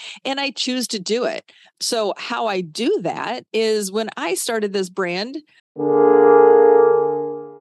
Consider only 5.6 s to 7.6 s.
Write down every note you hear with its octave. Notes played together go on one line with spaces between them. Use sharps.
D3 A#3 G#4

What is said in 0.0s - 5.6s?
and i choose to do it. So how i do that is when i started this brand